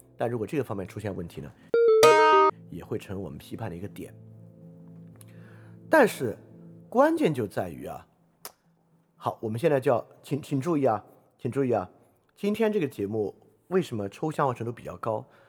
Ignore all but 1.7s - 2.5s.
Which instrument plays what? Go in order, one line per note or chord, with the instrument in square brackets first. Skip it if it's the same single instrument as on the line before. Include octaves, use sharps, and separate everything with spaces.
[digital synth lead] A#4
A4
[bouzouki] D#4 [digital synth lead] A#4
[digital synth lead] G#4
A4
G4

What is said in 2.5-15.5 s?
也会成为我们批判的一个点。但是关键就在于啊，好，我们现在就要请请注意啊，请注意啊，今天这个节目为什么抽象化程度比较高？